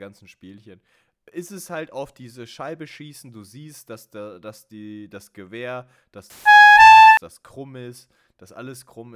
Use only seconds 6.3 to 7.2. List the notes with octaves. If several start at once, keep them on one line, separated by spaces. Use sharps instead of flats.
G#5
A5